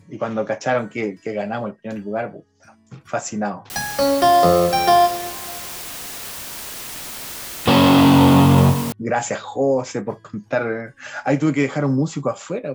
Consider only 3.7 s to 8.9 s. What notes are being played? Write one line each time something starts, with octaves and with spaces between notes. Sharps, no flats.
G#5
C#4
F4
F2
G5
F4
F#2 C#3 A#3 C#4